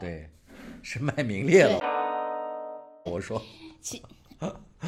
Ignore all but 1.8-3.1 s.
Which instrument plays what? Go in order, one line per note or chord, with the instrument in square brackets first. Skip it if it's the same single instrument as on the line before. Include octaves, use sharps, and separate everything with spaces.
[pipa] D3 B3 D#4